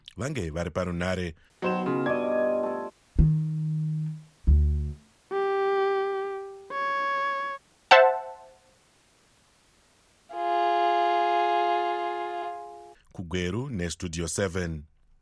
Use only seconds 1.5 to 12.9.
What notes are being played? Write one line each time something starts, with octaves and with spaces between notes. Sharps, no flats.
B2 D#3 F#3 C5 E7
C#3 F4
G2 A4 D5 D#5 G#5 G#6
A3 A4 A5
D#3
D2
G4
C#5
C5 E5 F#5 A5
F4 G#4